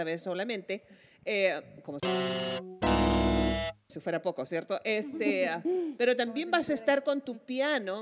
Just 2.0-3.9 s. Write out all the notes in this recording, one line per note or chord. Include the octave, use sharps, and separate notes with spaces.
F#3 F#4 C5 E5
C2 G#2 B3 D#4 F4 E5 G#5